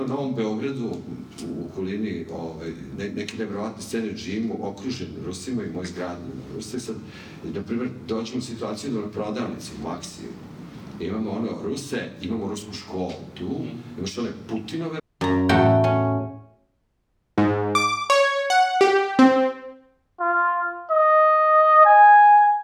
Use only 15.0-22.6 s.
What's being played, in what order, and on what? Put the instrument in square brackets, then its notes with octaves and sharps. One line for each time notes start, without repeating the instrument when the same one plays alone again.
[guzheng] F#2 A#5
E2 A2 A3 F#4 G5
C#4
[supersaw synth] G#2
D6
C#5
F#5
G4
C4
[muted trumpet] F4
D#5
G#5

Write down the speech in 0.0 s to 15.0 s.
na Novom Beogradu u okolini ovaj, ne, neke nevjerovatne scene, živim okružen Rusima i moj zgrad ima Rusa i sad, na primjer, dođemo u situaciju da na prodavnici u Maksiju imamo ono Ruse, imamo rusku školu tu, imaš one Putinove